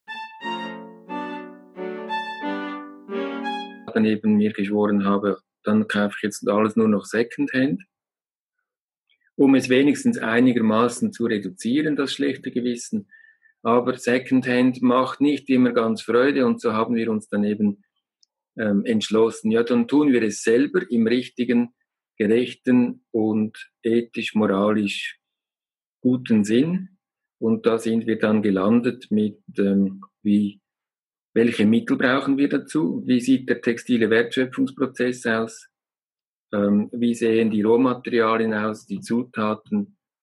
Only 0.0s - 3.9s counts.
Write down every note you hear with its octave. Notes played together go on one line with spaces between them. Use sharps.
A5
F3 A3 C#4 A#5
F#3 B3 D4 A5
F#3 A3 D4
A5
G3 B3 D4
G3 A#3 C#4
G#5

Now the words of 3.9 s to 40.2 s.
dann eben mir geschworen habe, dann kaufe ich jetzt alles nur noch Secondhand, um es wenigstens einigermaßen zu reduzieren, das schlechte Gewissen. Aber Secondhand macht nicht immer ganz Freude und so haben wir uns dann eben ähm, entschlossen, ja, dann tun wir es selber im richtigen gerechten und ethisch-moralisch guten Sinn. Und da sind wir dann gelandet mit, ähm, wie, welche Mittel brauchen wir dazu? Wie sieht der textile Wertschöpfungsprozess aus? Ähm, wie sehen die Rohmaterialien aus, die Zutaten?